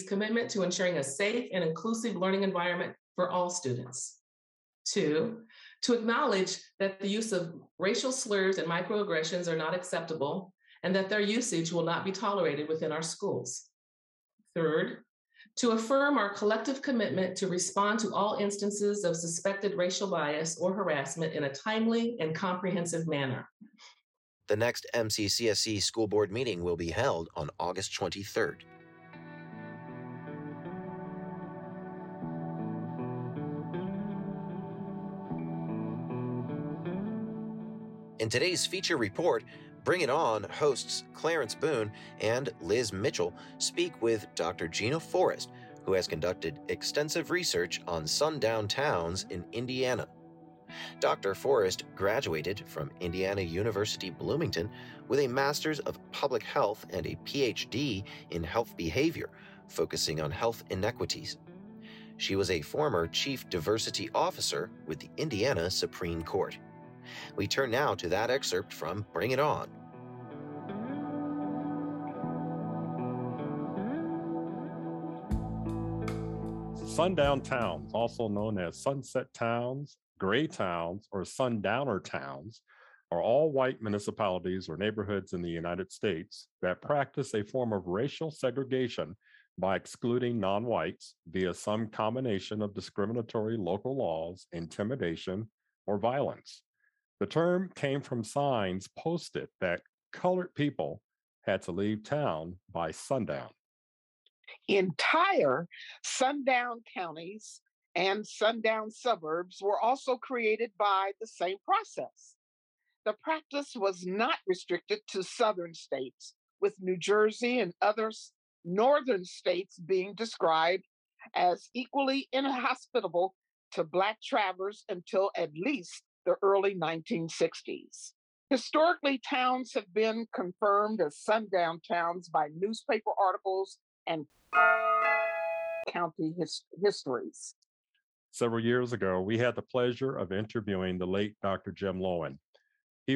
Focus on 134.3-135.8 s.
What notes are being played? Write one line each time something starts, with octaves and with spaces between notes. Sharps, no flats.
A3 F5 D#6
E5 G#5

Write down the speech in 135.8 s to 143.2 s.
county his- histories. Several years ago, we had the pleasure of interviewing the late Dr. Jim Loewen. He